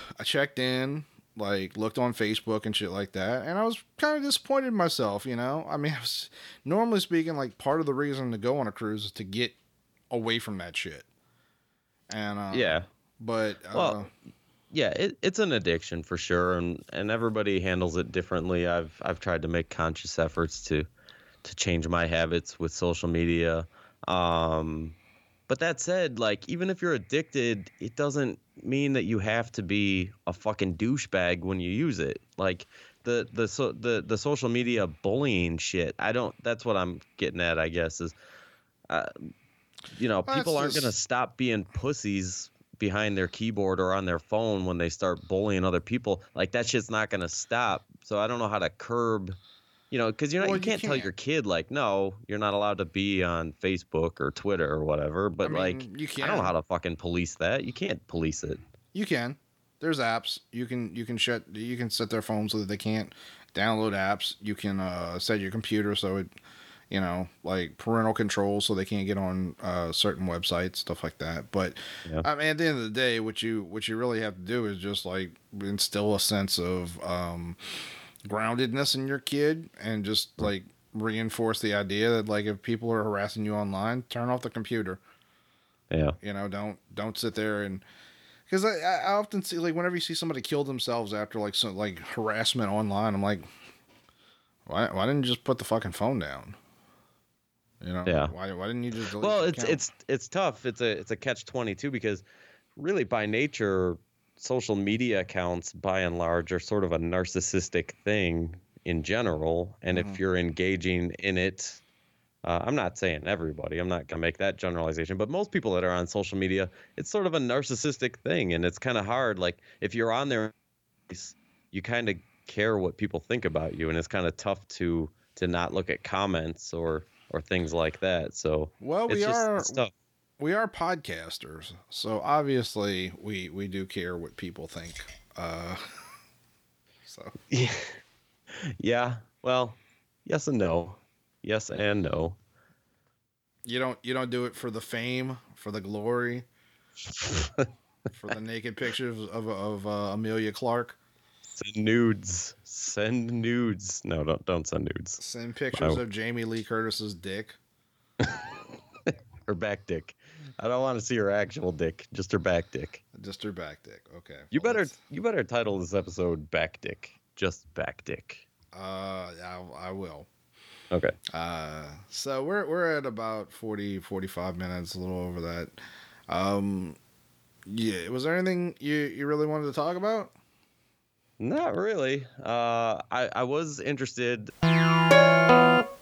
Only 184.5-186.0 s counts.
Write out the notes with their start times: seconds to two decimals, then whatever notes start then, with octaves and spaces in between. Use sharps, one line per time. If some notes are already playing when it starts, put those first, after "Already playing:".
184.63 E3 F4 F6
185.11 C#5
185.49 B3